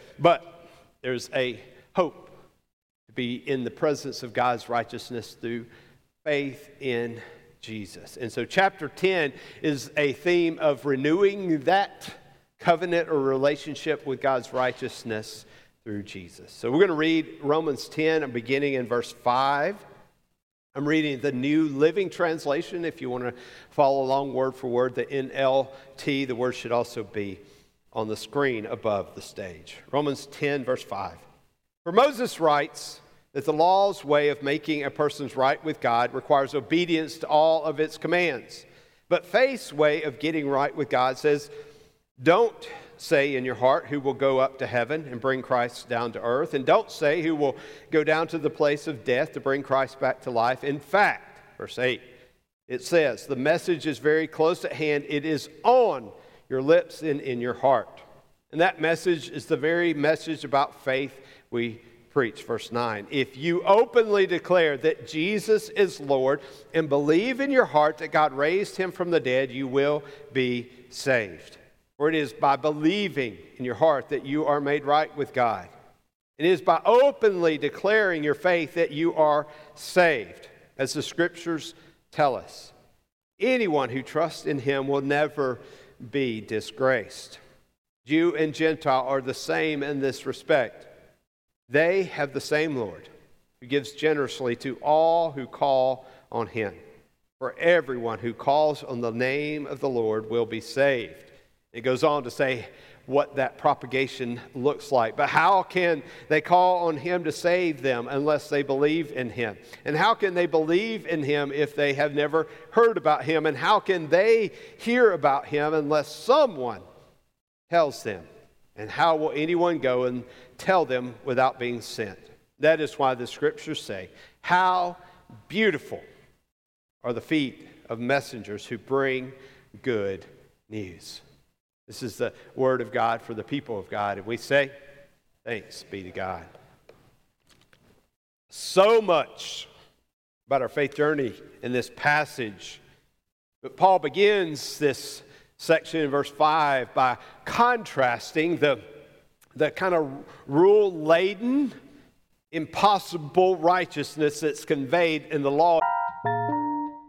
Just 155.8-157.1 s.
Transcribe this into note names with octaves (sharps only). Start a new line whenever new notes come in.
F5 G5 A#5 B5 F6
A#2 G#4 F5 A#5 A6
D4 A#5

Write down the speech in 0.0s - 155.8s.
But there's a hope to be in the presence of God's righteousness through faith in Jesus. And so, chapter 10 is a theme of renewing that covenant or relationship with God's righteousness through Jesus. So, we're going to read Romans 10, beginning in verse 5. I'm reading the New Living Translation. If you want to follow along word for word, the NLT, the word should also be on the screen above the stage. Romans 10, verse 5. For Moses writes that the law's way of making a person's right with God requires obedience to all of its commands. But faith's way of getting right with God says, don't say in your heart who will go up to heaven and bring Christ down to earth. And don't say who will go down to the place of death to bring Christ back to life. In fact, verse 8, it says, the message is very close at hand. It is on your lips and in your heart. And that message is the very message about faith we preach. Verse 9. If you openly declare that Jesus is Lord and believe in your heart that God raised him from the dead, you will be saved. For it is by believing in your heart that you are made right with God. It is by openly declaring your faith that you are saved, as the scriptures tell us. Anyone who trusts in him will never be disgraced. Jew and Gentile are the same in this respect. They have the same Lord, who gives generously to all who call on him. For everyone who calls on the name of the Lord will be saved. It goes on to say what that propagation looks like. But how can they call on him to save them unless they believe in him? And how can they believe in him if they have never heard about him? And how can they hear about him unless someone tells them? And how will anyone go and tell them without being sent? That is why the scriptures say, How beautiful are the feet of messengers who bring good news. This is the word of God for the people of God. And we say, Thanks be to God. So much about our faith journey in this passage. But Paul begins this section in verse 5 by contrasting the, the kind of rule laden, impossible righteousness that's conveyed in the law.